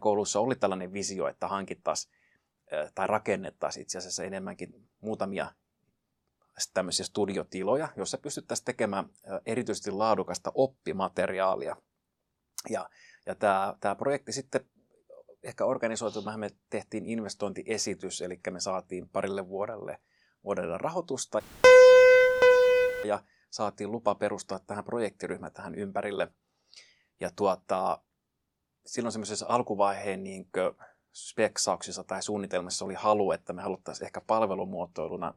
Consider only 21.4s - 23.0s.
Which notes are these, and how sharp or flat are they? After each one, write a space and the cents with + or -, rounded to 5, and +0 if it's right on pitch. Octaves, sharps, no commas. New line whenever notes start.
B4 +45
B4 +20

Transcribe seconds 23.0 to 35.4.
ja saatiin lupa perustaa tähän projektiryhmä tähän ympärille. Ja tuota, silloin semmoisessa alkuvaiheen niin speksauksissa tai suunnitelmassa oli halu, että me haluttaisiin ehkä palvelumuotoiluna